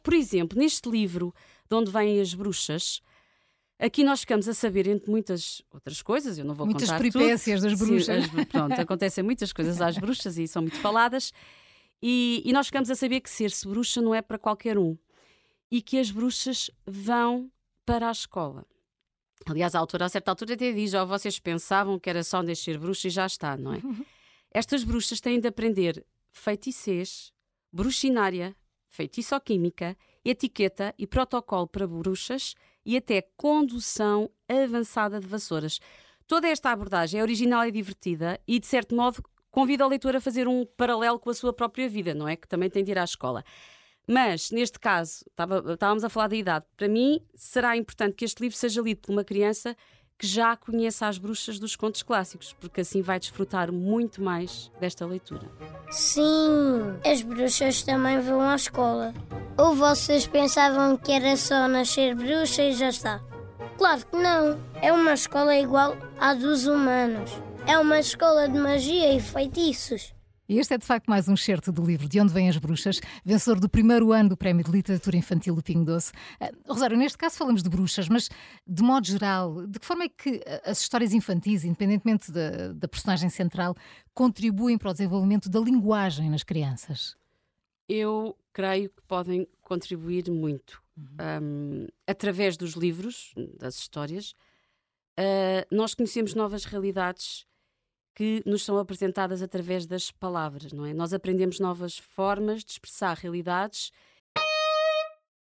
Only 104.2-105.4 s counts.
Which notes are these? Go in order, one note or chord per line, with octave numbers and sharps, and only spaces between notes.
D#5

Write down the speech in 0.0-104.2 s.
Por exemplo, neste livro, de onde vêm as bruxas, aqui nós ficamos a saber, entre muitas outras coisas, eu não vou muitas contar peripécias tudo. das bruxas. Sim, as, pronto, acontecem muitas coisas às bruxas e são muito faladas. E, e nós ficamos a saber que ser-se bruxa não é para qualquer um. E que as bruxas vão para a escola. Aliás, a autora, a certa altura, até diz: oh, vocês pensavam que era só deixar bruxa e já está, não é? Estas bruxas têm de aprender feitiçês, bruxinária, feitiçoquímica, etiqueta e protocolo para bruxas e até condução avançada de vassouras. Toda esta abordagem é original e divertida e, de certo modo, convida o leitor a fazer um paralelo com a sua própria vida, não é? Que também tem de ir à escola. Mas, neste caso, estava, estávamos a falar da idade. Para mim, será importante que este livro seja lido por uma criança que já conheça as bruxas dos contos clássicos, porque assim vai desfrutar muito mais desta leitura. Sim, as bruxas também vão à escola. Ou vocês pensavam que era só nascer bruxa e já está? Claro que não. É uma escola igual à dos humanos. É uma escola de magia e feitiços. E este é de facto mais um certo do livro De Onde Vêm as Bruxas, vencedor do primeiro ano do Prémio de Literatura Infantil do Pingo Doce. Uh, Rosário, neste caso falamos de bruxas, mas de modo geral, de que forma é que as histórias infantis, independentemente da, da personagem central, contribuem para o desenvolvimento da linguagem nas crianças? Eu creio que podem contribuir muito. Uhum. Um, através dos livros, das histórias, uh, nós conhecemos novas realidades que nos são apresentadas através das palavras, não é? Nós aprendemos novas formas de expressar realidades